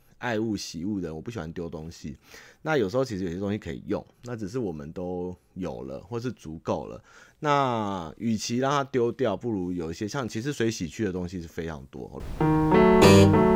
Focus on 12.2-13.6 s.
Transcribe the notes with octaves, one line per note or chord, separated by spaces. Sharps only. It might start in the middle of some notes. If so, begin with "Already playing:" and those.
D#3
F#3 A3
G2 D#3 G3
F#3 A3